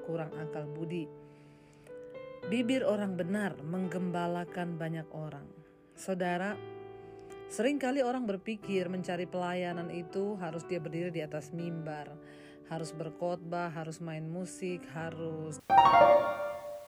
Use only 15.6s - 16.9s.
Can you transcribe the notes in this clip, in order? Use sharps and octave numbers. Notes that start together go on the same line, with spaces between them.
G5
A#5
C#6
F5
D5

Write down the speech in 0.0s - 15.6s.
kurang akal budi. Bibir orang benar menggembalakan banyak orang. Saudara, Seringkali orang berpikir mencari pelayanan itu harus dia berdiri di atas mimbar, harus berkhotbah, harus main musik, harus